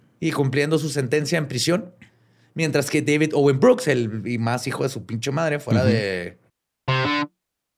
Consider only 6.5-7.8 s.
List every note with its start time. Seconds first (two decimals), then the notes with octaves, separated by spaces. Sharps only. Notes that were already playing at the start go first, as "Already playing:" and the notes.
6.89 C3
7.05 D3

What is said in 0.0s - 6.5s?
y cumpliendo su sentencia en prisión. Mientras que David Owen Brooks, el y más hijo de su pinche madre, fuera de,